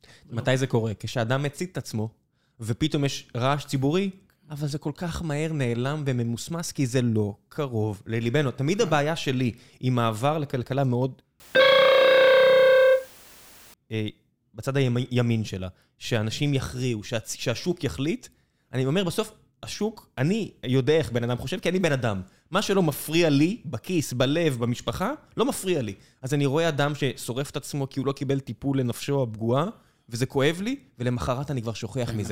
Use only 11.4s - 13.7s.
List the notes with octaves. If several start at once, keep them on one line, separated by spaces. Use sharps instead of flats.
C5 C#5